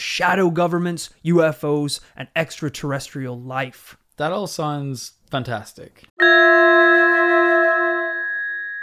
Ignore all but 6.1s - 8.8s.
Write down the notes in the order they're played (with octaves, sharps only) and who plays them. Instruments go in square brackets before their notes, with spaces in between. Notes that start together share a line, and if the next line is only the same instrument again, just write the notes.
[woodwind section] F4 E5 [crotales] G#6 A#6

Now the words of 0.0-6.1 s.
shadow governments, UFOs, and extraterrestrial life. That all sounds fantastic.